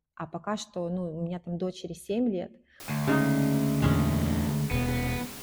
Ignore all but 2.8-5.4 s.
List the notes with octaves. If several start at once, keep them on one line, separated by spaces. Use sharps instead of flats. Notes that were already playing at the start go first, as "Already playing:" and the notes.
D2
C#3 G#3 D#4
E2 A#2 D3 G#3 C#4
D#1 B2 B3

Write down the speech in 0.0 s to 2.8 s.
А пока что, ну, у меня там дочери 7 лет,